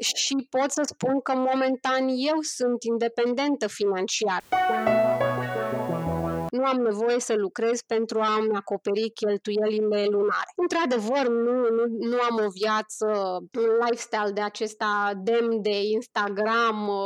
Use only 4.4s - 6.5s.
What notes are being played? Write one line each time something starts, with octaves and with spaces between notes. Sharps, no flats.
F#4 F#5
A3
B2 E5
B2
B2 C#5
F#4
A3
B2
E3
E2
E3